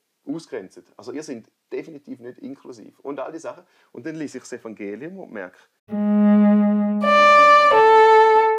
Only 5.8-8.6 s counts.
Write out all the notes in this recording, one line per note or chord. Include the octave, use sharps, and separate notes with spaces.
G#3
D5
A4